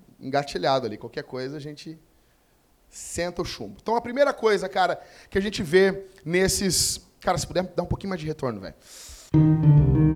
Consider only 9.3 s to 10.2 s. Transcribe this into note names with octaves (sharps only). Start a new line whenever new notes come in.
D#3
D3
C2
D#3